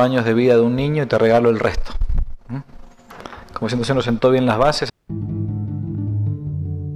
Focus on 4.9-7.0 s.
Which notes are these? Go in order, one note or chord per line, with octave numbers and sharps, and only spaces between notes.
G#2 E3
D3
G#2 E3
G#2 D3
G#2 D3
G#2 E3
D4
G#2
D4
D3
F#2
D3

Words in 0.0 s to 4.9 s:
años de vida de un niño y te regalo el resto. Como si se nos sentó bien las bases